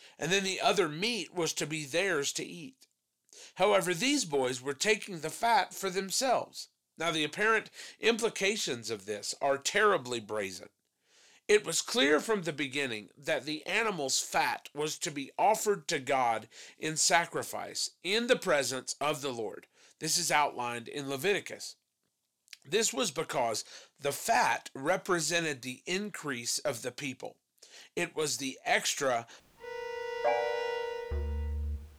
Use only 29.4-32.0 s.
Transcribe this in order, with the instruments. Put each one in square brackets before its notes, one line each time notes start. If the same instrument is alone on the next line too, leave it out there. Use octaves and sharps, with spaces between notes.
[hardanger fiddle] A#4 B4
[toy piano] D5 F#5 G#5
[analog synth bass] D2